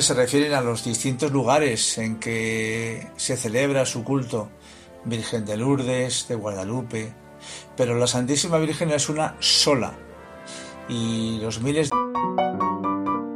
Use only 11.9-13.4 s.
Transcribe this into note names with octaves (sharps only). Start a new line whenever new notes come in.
B3 B5 D6
A#5 C#6
F#3
D5 F#5
G2
A#5 C#6
D4 B5 D6
B5 D6
A#3